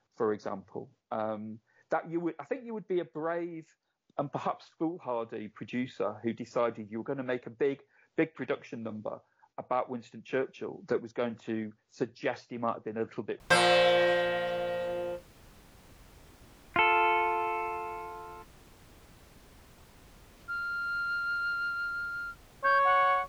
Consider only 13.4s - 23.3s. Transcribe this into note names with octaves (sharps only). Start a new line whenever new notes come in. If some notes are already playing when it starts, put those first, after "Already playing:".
A#2 F3 C5
F4 A4
F6
C#5 G6
F#5